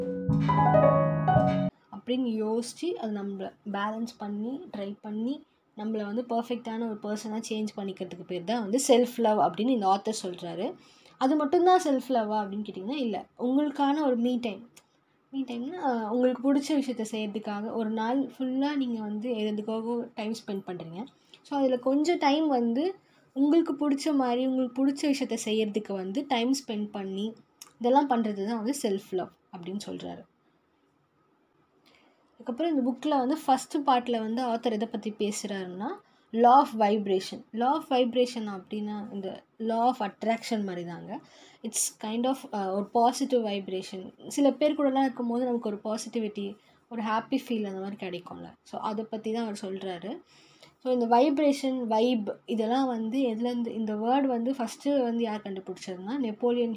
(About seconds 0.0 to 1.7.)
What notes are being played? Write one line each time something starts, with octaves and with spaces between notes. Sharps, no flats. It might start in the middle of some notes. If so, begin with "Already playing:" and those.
Already playing: F#3 C#4 B4
D#3 G#3 C#4
B5
G#5
F#5
D#5
C#5
F#5
C#3 F#3 C#4 D#5